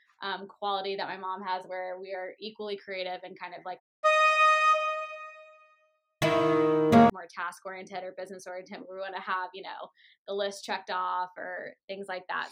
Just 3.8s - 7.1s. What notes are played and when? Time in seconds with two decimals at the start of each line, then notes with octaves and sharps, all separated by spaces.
4.05 D#5 D#6
6.22 D#3 D#4 E4
6.92 G#3 A#3 C#4